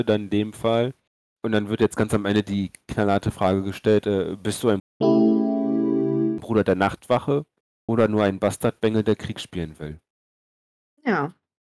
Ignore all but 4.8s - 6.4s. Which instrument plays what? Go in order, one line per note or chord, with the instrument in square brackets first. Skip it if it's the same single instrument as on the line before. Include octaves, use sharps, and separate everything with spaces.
[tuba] C#3 [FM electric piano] A3 E4 G4